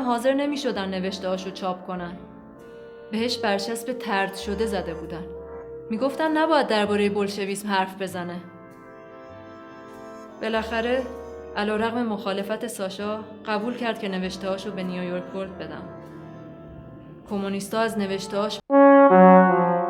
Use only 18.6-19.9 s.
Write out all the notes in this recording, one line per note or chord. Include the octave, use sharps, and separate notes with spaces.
C#4
F#3
F3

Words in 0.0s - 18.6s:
حاضر نمی شدن نوشته چاپ کنن. بهش برچسب ترد شده زده بودن. می‌گفتن نباید درباره بلشویسم حرف بزنه. بالاخره علیرغم مخالفت ساشا قبول کرد که نوشتهاشو به نیویورک ورد بدم. کمونیستا از نوشتهاش